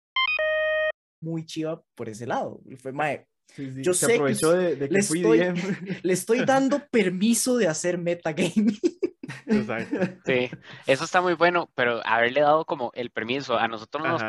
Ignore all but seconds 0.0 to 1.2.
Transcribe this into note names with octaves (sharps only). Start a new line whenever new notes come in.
C6
D#6
D#5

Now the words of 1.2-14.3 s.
muy chiva por ese lado. Y fue, mae, Sí, sí, Yo sé que de, de que le fui estoy- le estoy dando permiso de hacer metagaming. Exacto. Sí, eso está muy bueno, pero haberle dado como el permiso, a nosotros nos Ajá.